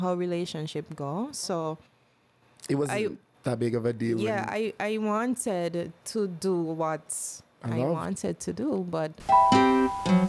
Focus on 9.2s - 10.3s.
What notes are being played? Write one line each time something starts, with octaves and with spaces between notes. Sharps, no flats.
E5 G5 B5
C4 G4
F3 F#3